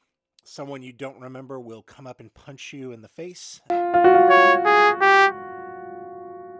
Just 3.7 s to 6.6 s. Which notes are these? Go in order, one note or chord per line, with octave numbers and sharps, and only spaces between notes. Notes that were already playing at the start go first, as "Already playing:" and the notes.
Already playing: F4
F4
F#4
F4
C#5
G#4
G4